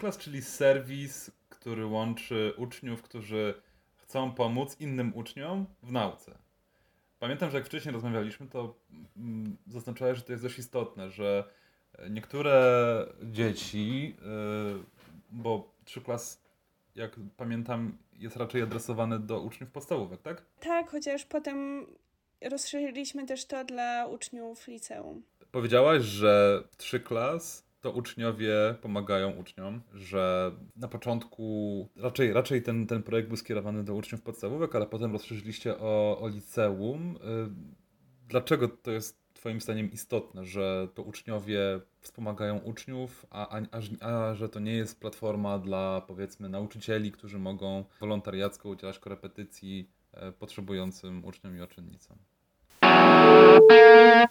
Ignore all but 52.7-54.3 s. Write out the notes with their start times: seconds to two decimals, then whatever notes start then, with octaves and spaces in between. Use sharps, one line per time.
52.83 E2 F#3
53.21 A4
53.70 A#3